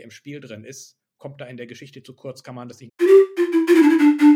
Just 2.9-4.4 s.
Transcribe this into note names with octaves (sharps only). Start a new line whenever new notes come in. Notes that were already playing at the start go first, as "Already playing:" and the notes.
F4
G4
F4
E4
F4
E4
D4
E4
D4
D4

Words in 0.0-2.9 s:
im Spiel drin ist kommt da in der Geschichte zu kurz, kann man das nicht